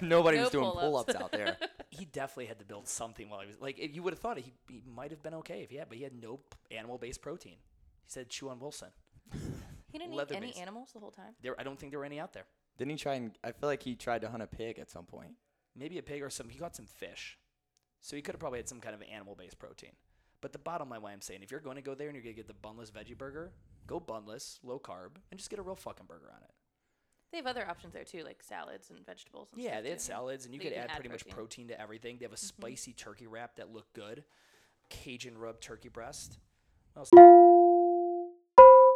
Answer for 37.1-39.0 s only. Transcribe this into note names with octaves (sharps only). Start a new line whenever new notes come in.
F4 F5
C5 B5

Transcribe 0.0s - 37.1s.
Nobody no was doing pull-ups. pull-ups out there. he definitely had to build something while he was like. You would have thought he, he might have been okay if he had, but he had no animal-based protein. He said chew on Wilson. He didn't eat any based. animals the whole time. There, I don't think there were any out there. Didn't he try and? I feel like he tried to hunt a pig at some point. maybe a pig or some. He got some fish, so he could have probably had some kind of animal-based protein. But the bottom line, why I'm saying, if you're going to go there and you're going to get the bunless veggie burger, go bunless, low carb, and just get a real fucking burger on it. They have other options there too, like salads and vegetables. And Yeah, stuff they had too. salads, and you That could can add pretty much protein. Mm-hmm. protein to everything. They have a spicy turkey wrap that looked good, Cajun rub turkey breast. Else?